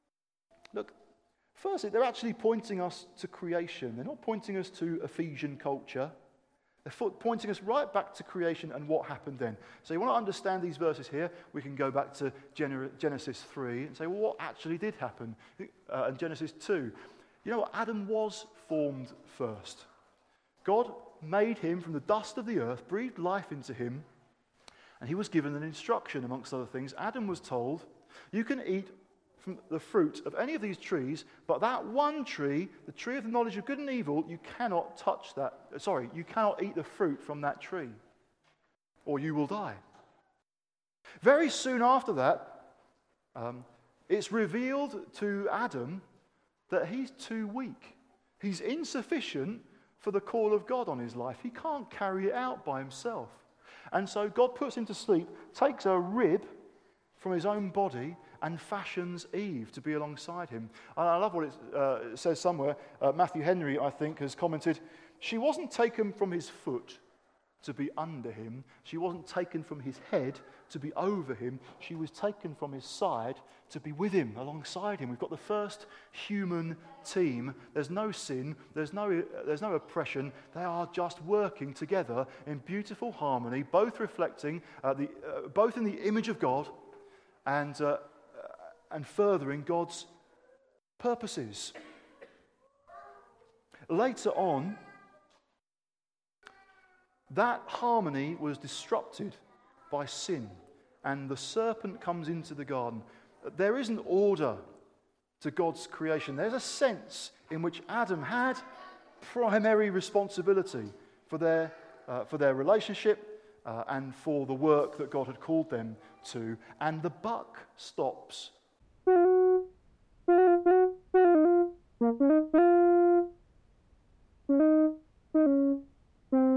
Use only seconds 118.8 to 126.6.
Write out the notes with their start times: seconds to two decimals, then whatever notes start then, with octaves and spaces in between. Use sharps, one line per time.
119.07 F#4
119.16 F4
119.25 F#4
120.28 F4
120.38 F#4
120.47 F4
120.66 F4
120.71 F#4
121.14 F#4
121.25 F4
121.35 D#4
121.45 F4
122.01 A#3
122.20 C#4
122.30 D#4
122.54 D#4
122.58 F4
124.49 C#4
124.60 D#4
125.34 D#4
125.46 C#4
126.32 C4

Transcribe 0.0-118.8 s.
look, firstly, they're actually pointing us to creation. They're not pointing us to Ephesian culture. They're pointing us right back to creation and what happened then. So, you want to understand these verses here? We can go back to Genesis 3 and say, well, what actually did happen? Uh, and Genesis 2. You know what? Adam was formed first. God made him from the dust of the earth, breathed life into him, and he was given an instruction, amongst other things. Adam was told, You can eat from the fruit of any of these trees, but that one tree, the tree of the knowledge of good and evil, you cannot touch that. Sorry, you cannot eat the fruit from that tree, or you will die. Very soon after that, um, it's revealed to Adam that he's too weak. He's insufficient for the call of God on his life. He can't carry it out by himself. And so God puts him to sleep, takes a rib from his own body, and fashions Eve to be alongside him. And I love what it, uh, says somewhere. Uh, Matthew Henry, I think, has commented she wasn't taken from his foot to be under him. She wasn't taken from his head to be over him. She was taken from his side to be with him, alongside him. We've got the first human team. There's no sin, there's no, there's no oppression. They are just working together in beautiful harmony, both reflecting, uh, the, uh, both in the image of God and, uh, and furthering God's purposes. Later on, that harmony was disrupted by sin, and the serpent comes into the garden. There is an order to God's creation. There's a sense in which Adam had primary responsibility for their, uh, for their relationship uh, and for the work that God had called them to. And the buck stops